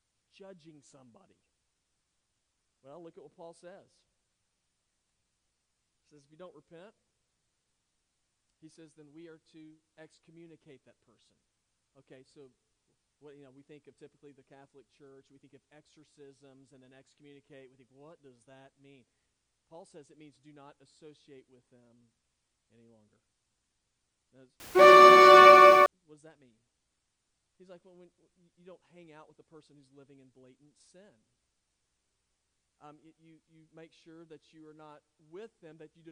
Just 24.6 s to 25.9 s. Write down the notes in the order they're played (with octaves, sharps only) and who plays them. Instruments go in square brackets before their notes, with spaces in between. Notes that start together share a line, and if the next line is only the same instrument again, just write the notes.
[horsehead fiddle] F#4 D5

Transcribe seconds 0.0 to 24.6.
judging somebody? Well, look at what Paul says. He says, if you don't repent, he says, then we are to excommunicate that person. Okay, so what you know we think of typically the Catholic Church. We think of exorcisms and then excommunicate. We think, what does that mean? Paul says it means do not associate with them any longer. Now,